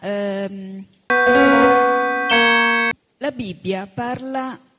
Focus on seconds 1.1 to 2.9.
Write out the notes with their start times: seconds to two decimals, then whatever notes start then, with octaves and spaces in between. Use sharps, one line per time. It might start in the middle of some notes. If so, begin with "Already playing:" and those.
Already playing: B3 C#6 G6 B6
1.27 B3
1.35 C#4
1.44 B3
1.52 A#3
1.62 B3
2.30 A#3 G#6 C#7 E7 G7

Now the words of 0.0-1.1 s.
Eh,